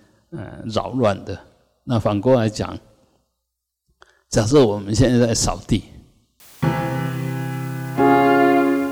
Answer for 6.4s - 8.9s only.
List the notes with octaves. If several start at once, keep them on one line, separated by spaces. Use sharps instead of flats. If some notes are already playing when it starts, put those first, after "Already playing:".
C3 E3
C#4 F4 G#4